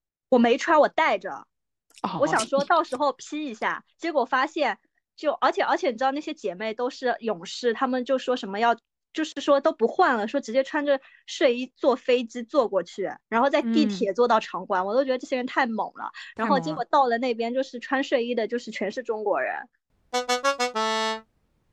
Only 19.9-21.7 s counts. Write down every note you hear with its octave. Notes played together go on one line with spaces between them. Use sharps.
B3
B3
C#4
B3
A3